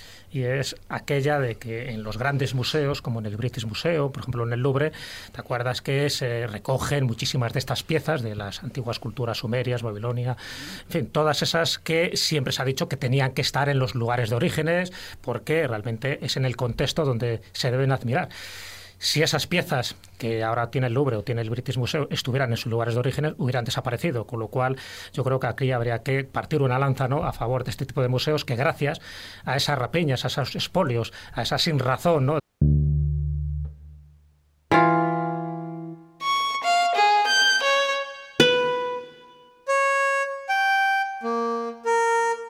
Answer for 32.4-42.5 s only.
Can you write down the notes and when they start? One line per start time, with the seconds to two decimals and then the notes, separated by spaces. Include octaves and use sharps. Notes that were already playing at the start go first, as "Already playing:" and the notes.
32.62 D2
34.71 E3 F4
36.23 C#6
36.64 F5
36.95 G#4
37.27 G6
37.63 C#5
38.40 B4
39.68 C#5
40.49 G5
41.23 A#3
41.85 A#4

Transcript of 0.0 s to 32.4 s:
y es aquella de que en los grandes museos, como en el British Museum, por ejemplo en el Louvre, ¿te acuerdas que se recogen muchísimas de estas piezas de las antiguas culturas sumerias, Babilonia, en fin, todas esas que siempre se ha dicho que tenían que estar en los lugares de orígenes porque realmente es en el contexto donde se deben admirar si esas piezas que ahora tiene el Louvre o tiene el British Museum estuvieran en sus lugares de origen, hubieran desaparecido. Con lo cual, yo creo que aquí habría que partir una lanza ¿no? a favor de este tipo de museos que, gracias a esas rapiñas, a esos espolios, a esa sin razón ¿no?